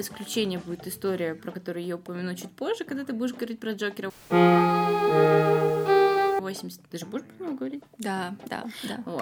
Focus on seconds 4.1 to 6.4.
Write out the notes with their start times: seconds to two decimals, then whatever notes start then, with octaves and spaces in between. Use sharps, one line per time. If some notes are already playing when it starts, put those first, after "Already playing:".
4.32 F3 G#4
5.09 D#3
5.86 G4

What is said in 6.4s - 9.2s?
80. Ты же будешь про него говорить? Да, да, да, вот.